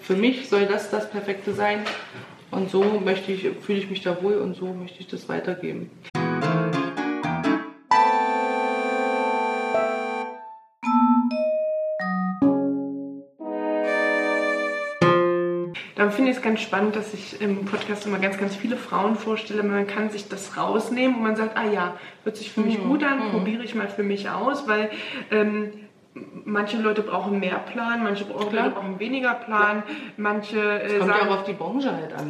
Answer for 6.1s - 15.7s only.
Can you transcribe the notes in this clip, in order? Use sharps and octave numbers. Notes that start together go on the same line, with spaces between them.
A#2 E3 G#3 B3 F#4
D#3 E3 A3 A4 C5 F5
F3 G#3 C#4 F4
A#3 D4 F#4 G#5
E2 A#3 G5
F#3 A3 C#4 D#4 E4
A3 B3 C4 G5 A5 B5
E5
A#3 B3 A5 E6
D#5
F#3 D#6
C#4
G#3 B3 D#4
D5
F3